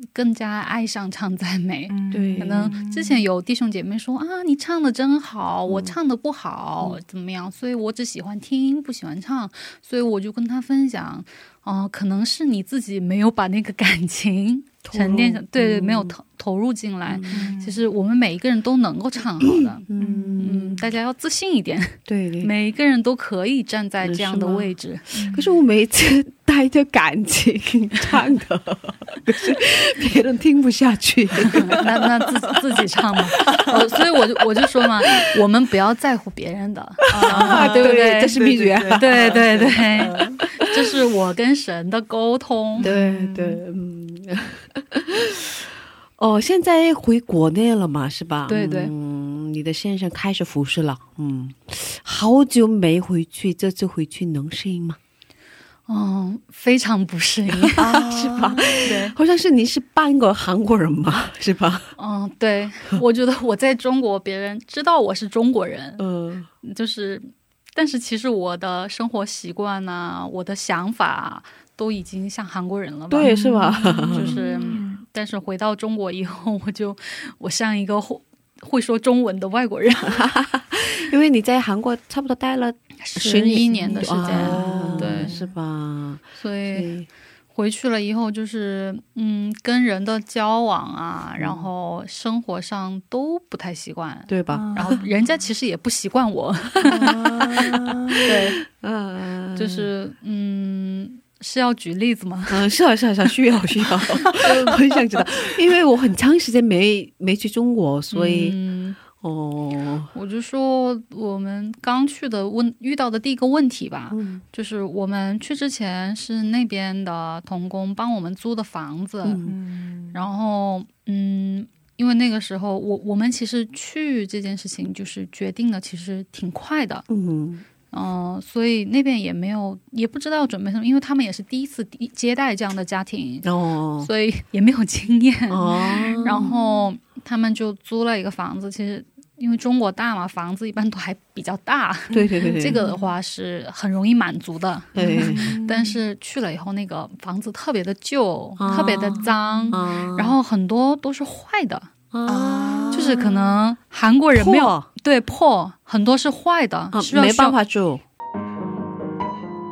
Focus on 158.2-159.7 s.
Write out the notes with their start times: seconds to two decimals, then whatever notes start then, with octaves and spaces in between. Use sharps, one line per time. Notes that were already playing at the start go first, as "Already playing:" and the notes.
Already playing: A#5
158.34 G#2
158.56 D#3 F#3
158.77 G#2
159.00 D#3 F#3
159.20 G#2 B5
159.43 F3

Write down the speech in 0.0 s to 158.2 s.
更加爱上唱赞美，对，可能之前有弟兄姐妹说啊，你唱的真好，我唱的不好，怎么样？所以我只喜欢听，不喜欢唱，所以我就跟他分享，哦，可能是你自己没有把那个感情沉淀下，对对，没有投投入进来。其实我们每一个人都能够唱好的，嗯嗯，大家要自信一点， 对，每一个人都可以站在这样的位置。可是我每次。带着感情唱的，可是别人听不下去。那那自自己唱嘛。所以我就我就说嘛，我们不要在乎别人的，对不对？这是秘诀。对对对，这是我跟神的沟通。对对，嗯。哦，现在回国内了嘛？是吧？对对。嗯，你的先生开始服侍了。嗯，好久没回去，这次回去能适应吗？哦，非常不适应，是吧？对，好像是你是半个韩国人吧， 是吧？嗯，对，我觉得我在中国，别人知道我是中国人，嗯，就是，但是其实我的生活习惯呐，我的想法都已经像韩国人了吧？对，是吧？就是，但是回到中国以后， 我就我像一个会会说中文的外国人，因为你在韩国差不多待了。十一年的时间，对，是吧？所以回去了以后，就是嗯，跟人的交往啊，然后生活上都不太习惯，对吧？然后人家其实也不习惯我，对，嗯，就是嗯，是要举例子吗？嗯，是啊，是啊，是啊，需要 需要，很想知道，因为我很长时间没没去中国，所以。哦，我就说我们刚去的问遇到的第一个问题吧，就是我们去之前是那边的童工帮我们租的房子，然后嗯，因为那个时候我我们其实去这件事情就是决定的其实挺快的，嗯嗯，所以那边也没有也不知道准备什么，因为他们也是第一次接待这样的家庭，哦，所以也没有经验，哦，然后他们就租了一个房子，其实。因为中国大嘛，房子一般都还比较大。对对对，这个的话是很容易满足的。对，但是去了以后，那个房子特别的旧，特别的脏，然后很多都是坏的。啊，就是可能韩国人没有对破，很多是坏的，没办法住。